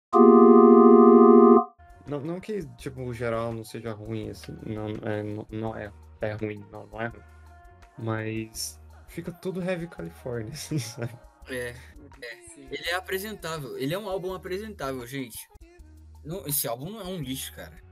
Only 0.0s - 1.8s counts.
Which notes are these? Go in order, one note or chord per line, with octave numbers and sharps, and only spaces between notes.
A#3 B3 F4 G4 G#4